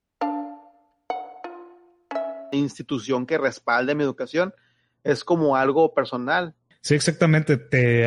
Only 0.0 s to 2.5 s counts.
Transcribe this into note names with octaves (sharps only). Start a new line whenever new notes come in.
D4 F5
F#5
F4
C#4 E5